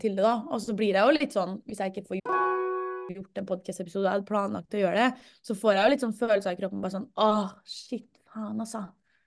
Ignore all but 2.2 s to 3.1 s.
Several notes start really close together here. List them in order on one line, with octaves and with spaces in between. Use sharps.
B4 F#4 G#5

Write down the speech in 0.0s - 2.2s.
til det, da. Og så blir jeg jo litt sånn, hvis jeg ikke får